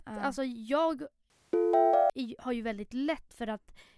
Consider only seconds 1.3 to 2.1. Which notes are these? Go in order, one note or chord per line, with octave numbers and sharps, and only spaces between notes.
F4 A4
E5 G5
D5 F5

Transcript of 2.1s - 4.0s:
har ju väldigt lätt för att